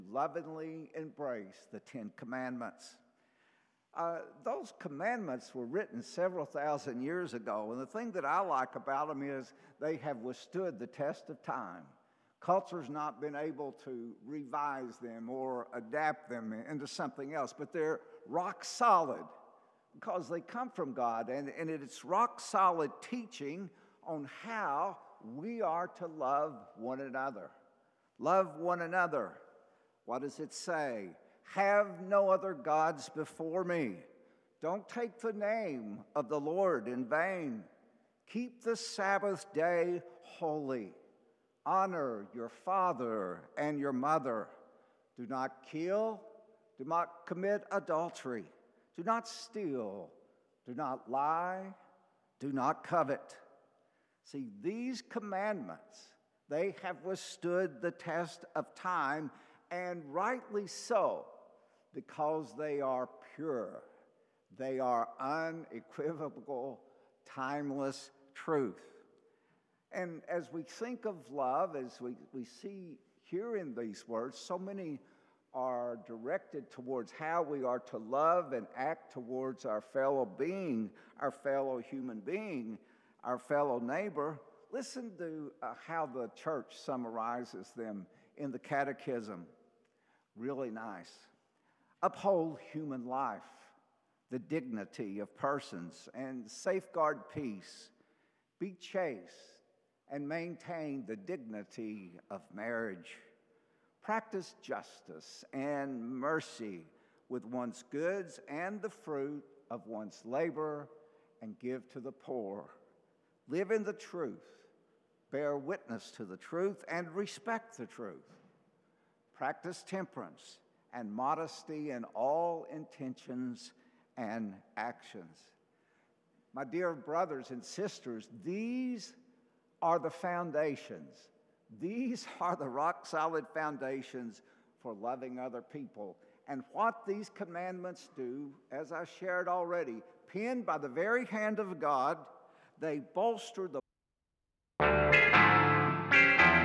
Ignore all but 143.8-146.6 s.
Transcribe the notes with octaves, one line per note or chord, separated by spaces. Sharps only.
D2 D3 G3
F4 G#4 E5
G#2 D3 F3 A3 E4
C#4 G4 C5
E2 F3 E4 G5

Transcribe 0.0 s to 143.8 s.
lovingly embrace the Ten Commandments. Uh, those commandments were written several thousand years ago, and the thing that I like about them is they have withstood the test of time. Culture's not been able to revise them or adapt them into something else, but they're rock solid because they come from God, and, and it's rock solid teaching on how we are to love one another. Love one another. What does it say? Have no other gods before me. Don't take the name of the Lord in vain. Keep the Sabbath day holy. Honor your father and your mother. Do not kill. Do not commit adultery. Do not steal. Do not lie. Do not covet. See, these commandments, they have withstood the test of time, and rightly so because they are pure. They are unequivocal, timeless truth. And as we think of love, as we, we see here in these words, so many are directed towards how we are to love and act towards our fellow being, our fellow human being, our fellow neighbor. Listen to uh, how the church summarizes them in the Catechism. Really nice uphold human life, the dignity of persons, and safeguard peace, be chaste, and maintain the dignity of marriage. Practice justice and mercy with one's goods and the fruit of one's labor, and give to the poor. Live in the truth, bear witness to the truth, and respect the truth. Practice temperance and modesty in all intentions and actions. My dear brothers and sisters, these are the foundations. These are the rock solid foundations for loving other people. And what these commandments do, as I shared already, penned by the very hand of God, they bolster the